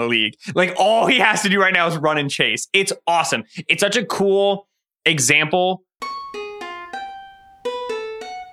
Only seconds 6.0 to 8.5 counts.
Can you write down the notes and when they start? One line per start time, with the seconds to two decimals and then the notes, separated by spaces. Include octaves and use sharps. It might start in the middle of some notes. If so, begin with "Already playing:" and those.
6.02 C#6
6.34 G#4
6.61 F4
6.93 G5
7.65 B4
7.89 A4
8.21 F#5